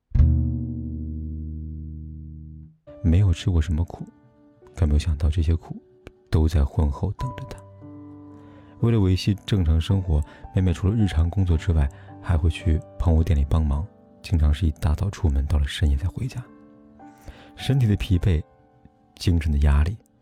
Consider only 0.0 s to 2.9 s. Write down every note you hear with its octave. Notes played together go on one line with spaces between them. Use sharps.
D#2 B2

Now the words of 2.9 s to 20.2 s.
没有吃过什么苦，可没有想到这些苦。都在婚后等着他。为了维系正常生活，妹妹除了日常工作之外，还会去朋友店里帮忙，经常是一大早出门，到了深夜才回家。身体的疲惫，精神的压力，